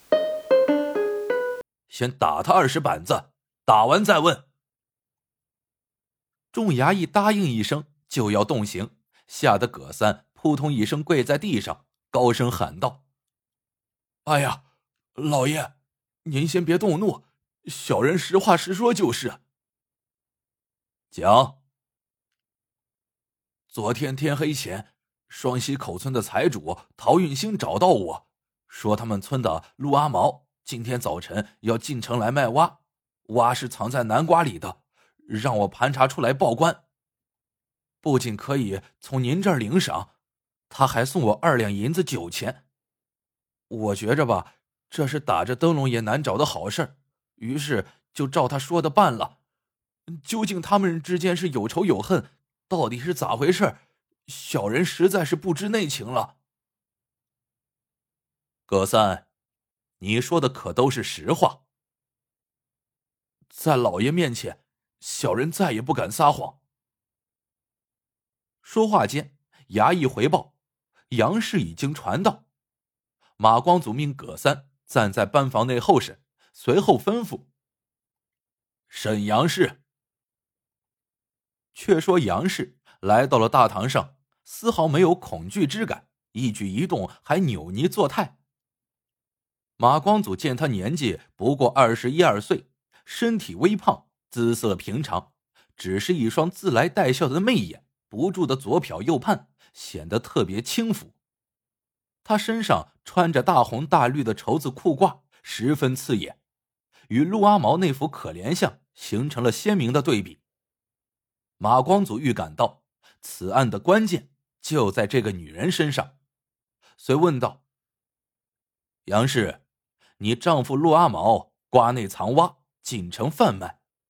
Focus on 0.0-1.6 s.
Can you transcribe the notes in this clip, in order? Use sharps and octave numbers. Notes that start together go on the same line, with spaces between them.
D#5
C5
D4
G#4
B4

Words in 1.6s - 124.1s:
先打他二十板子，打完再问。众衙役答应一声，就要动刑，吓得葛三扑通一声跪在地上，高声喊道：“哎呀，老爷，您先别动怒，小人实话实说就是。”讲。昨天天黑前，双溪口村的财主陶运兴找到我，说他们村的陆阿毛今天早晨要进城来卖蛙，蛙是藏在南瓜里的，让我盘查出来报官。不仅可以从您这儿领赏，他还送我二两银子酒钱。我觉着吧，这是打着灯笼也难找的好事于是就照他说的办了。究竟他们之间是有仇有恨？到底是咋回事？小人实在是不知内情了。葛三，你说的可都是实话？在老爷面前，小人再也不敢撒谎。说话间，衙役回报，杨氏已经传到。马光祖命葛三站在班房内候审，随后吩咐沈杨氏。却说杨氏来到了大堂上，丝毫没有恐惧之感，一举一动还扭捏作态。马光祖见他年纪不过二十一二岁，身体微胖，姿色平常，只是一双自来带笑的媚眼不住的左瞟右盼，显得特别轻浮。他身上穿着大红大绿的绸子裤褂，十分刺眼，与陆阿毛那副可怜相形成了鲜明的对比。马光祖预感到此案的关键就在这个女人身上，遂问道：“杨氏，你丈夫陆阿毛瓜内藏蛙，进城贩卖，